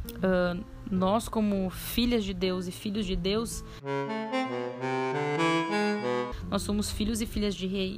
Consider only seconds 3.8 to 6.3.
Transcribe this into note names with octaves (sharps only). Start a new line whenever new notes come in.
C#3
A3
C4
B2
C3
D3
E3
G#3
B2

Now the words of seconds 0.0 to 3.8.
uh, nós, como filhas de Deus e filhos de Deus,